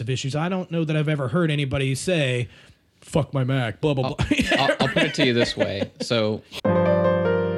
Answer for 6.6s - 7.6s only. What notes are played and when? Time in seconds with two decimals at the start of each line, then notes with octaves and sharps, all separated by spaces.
6.65 G2 F3 C5
6.75 C5
6.85 D5
7.04 C5
7.25 A#4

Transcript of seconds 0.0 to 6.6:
of issues, I don't know that I've ever heard anybody say, fuck my Mac, blah, blah, blah. I'll, I'll put it to you this way. So,